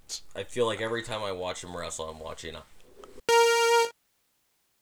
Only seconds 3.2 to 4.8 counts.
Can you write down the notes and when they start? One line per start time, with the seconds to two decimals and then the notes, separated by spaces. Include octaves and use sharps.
3.29 A#4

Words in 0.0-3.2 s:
I feel like every time I watch him wrestle, I'm watching.